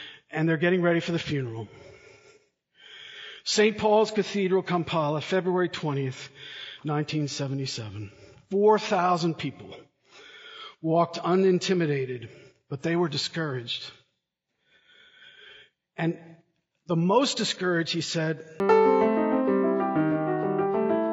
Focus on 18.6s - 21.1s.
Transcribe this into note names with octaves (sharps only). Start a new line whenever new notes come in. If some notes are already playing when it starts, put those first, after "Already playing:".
Already playing: G3
A4
C4
A3
D#4
C4
G3
E4
G4
D#3
D#3
F#4
G3
G4
A3
E4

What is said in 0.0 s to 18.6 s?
and they're getting ready for the funeral. St. Paul's Cathedral, Kampala, February 20th, 1977. 4,000 people walked unintimidated, but they were discouraged. And the most discouraged, he said,